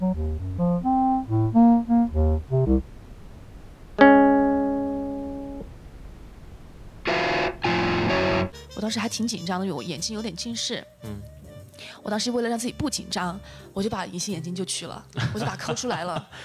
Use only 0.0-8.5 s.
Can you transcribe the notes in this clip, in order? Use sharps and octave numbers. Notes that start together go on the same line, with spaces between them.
F#3
D#2
F#2
F3
C4
A2
A#3
A#3
D#2
C3
C2
G#3 C#4
F4 F#4 B4 E5 F5
F2 A2 C#3 F3 F4 G#5
F#2 E4 F#4 C#5 E5